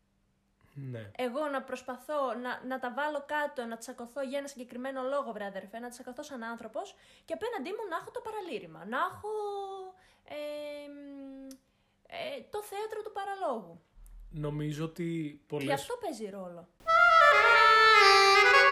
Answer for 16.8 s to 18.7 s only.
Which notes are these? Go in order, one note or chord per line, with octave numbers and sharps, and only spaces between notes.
E5
F5
E5
D5
G#4
A#4
A4
G#4
G4
G#4
B4
C#5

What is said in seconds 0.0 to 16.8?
Ναι. Εγώ να προσπαθώ να, να τα βάλω κάτω, να τσακωθώ για ένα συγκεκριμένο λόγο, βρε αδερφέ, να τσακωθώ σαν άνθρωπος και απέναντί μου να έχω το παραλήρημα, να έχω ε, μ, ε, το θέατρο του παραλόγου. Νομίζω ότι πολλές Και αυτό παίζει ρόλο.